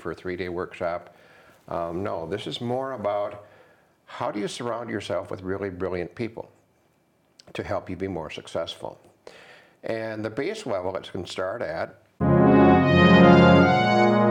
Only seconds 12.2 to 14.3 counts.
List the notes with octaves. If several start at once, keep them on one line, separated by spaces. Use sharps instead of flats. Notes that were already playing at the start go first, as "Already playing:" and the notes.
Already playing: F2 C#3 G#3
F#4
F#2 C#3 F3 G#3 D#5
F5
A#2 G#3 F#5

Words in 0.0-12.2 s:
for a three-day workshop um, no, this is more about how do you surround yourself with really brilliant people to help you be more successful. And the base level it can start at,